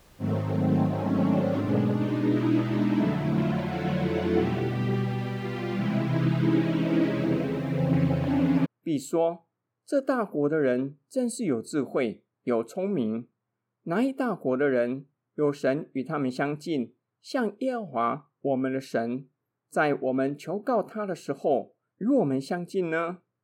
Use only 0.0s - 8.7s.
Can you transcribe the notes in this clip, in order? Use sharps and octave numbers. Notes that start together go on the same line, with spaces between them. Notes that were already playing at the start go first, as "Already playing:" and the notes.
G#2 D#3 F#3 A3 C4
C#4
D4
B2 G#3
D#4
E4
E4
F2 D3 F#3 A3
F4
F#4
B2 G3 G4
F4
C3 E3 G#3 E4
D#4
C#4
F2 C#3 E3 C4
C#4
D4